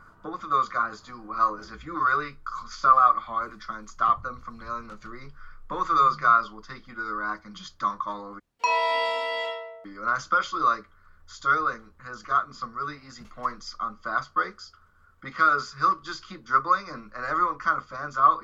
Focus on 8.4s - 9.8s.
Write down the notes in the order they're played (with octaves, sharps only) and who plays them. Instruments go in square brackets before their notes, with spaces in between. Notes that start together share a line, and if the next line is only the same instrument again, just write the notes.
[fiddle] A#4 E5 [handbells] B5